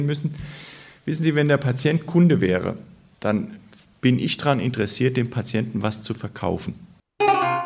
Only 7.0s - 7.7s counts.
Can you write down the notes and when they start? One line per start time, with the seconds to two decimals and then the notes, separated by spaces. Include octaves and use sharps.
7.20 G#4
7.28 G4
7.34 F#4
7.42 C3 F4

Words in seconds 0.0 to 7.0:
müssen. Wissen Sie, wenn der Patient Kunde wäre, dann bin ich daran interessiert, dem Patienten was zu verkaufen.